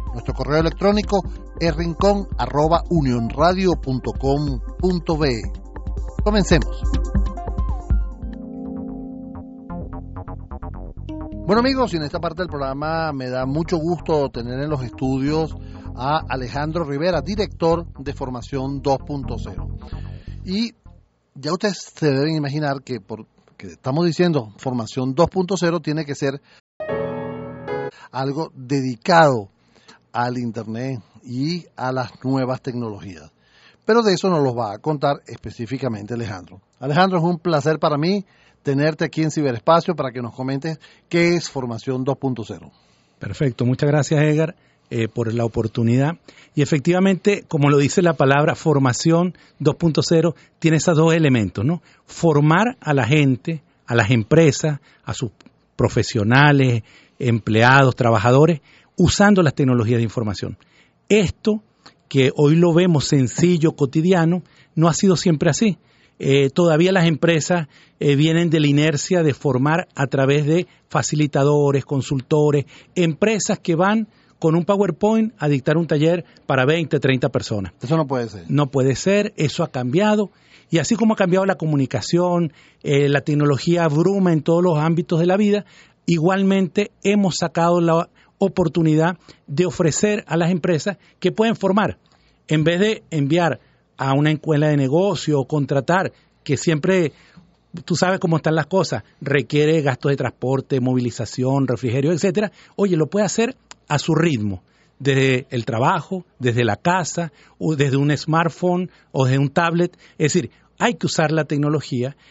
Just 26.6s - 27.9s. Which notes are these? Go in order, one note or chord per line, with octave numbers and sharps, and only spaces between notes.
D#5
E1 E2 D#3 A4 C#5
C#3 G#4 B4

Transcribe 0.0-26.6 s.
Nuestro correo electrónico es rincón arroba unionradio.com.be. Comencemos. Bueno amigos, y en esta parte del programa me da mucho gusto tener en los estudios a Alejandro Rivera, director de Formación 2.0. Y ya ustedes se deben imaginar que por que estamos diciendo Formación 2.0 tiene que ser